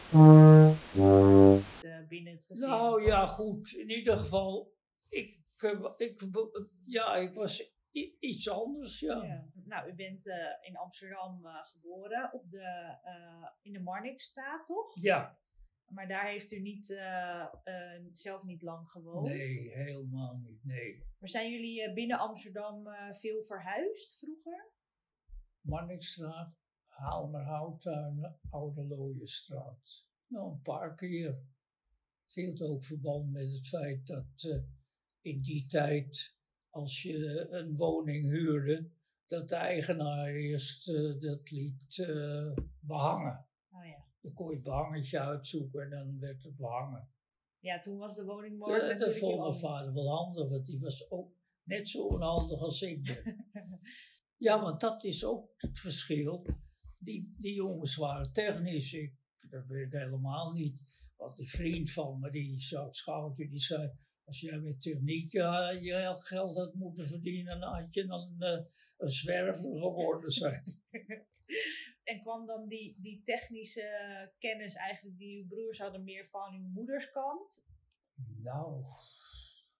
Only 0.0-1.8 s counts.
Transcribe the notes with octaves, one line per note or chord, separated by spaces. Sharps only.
D#3
G2